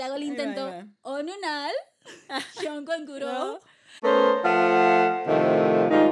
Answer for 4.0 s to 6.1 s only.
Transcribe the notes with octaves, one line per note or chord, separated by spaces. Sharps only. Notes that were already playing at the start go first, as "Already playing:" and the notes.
A3 B3 C#4 A#4 C5
F3 A3 F5 F#5
A2 C3 D#3 F3 A3
G#2 D#3 G3 D#4 F4